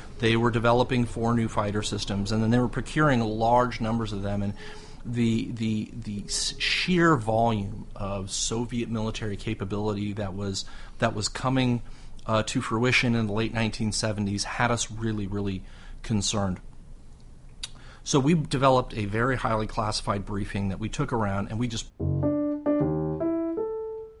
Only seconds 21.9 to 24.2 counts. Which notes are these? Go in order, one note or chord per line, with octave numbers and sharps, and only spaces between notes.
F#1
D4
D4
D#2
E4
A4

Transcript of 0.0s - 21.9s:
they were developing four new fighter systems, and then they were procuring large numbers of them. And the the the sheer volume of Soviet military capability that was that was coming uh, to fruition in the late 1970s had us really really concerned. So we developed a very highly classified briefing that we took around and we just